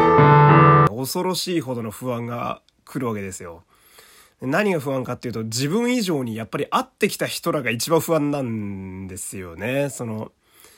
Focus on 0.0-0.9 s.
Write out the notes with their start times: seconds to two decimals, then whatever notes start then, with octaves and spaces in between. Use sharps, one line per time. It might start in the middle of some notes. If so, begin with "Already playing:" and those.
Already playing: E2 A4
0.18 D3
0.49 E2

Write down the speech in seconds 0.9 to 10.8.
恐ろしいほどの不安が来るわけですよ。何が不安かっていうと、自分以上にやっぱり会ってきた人らが一番不安なんですよね。その、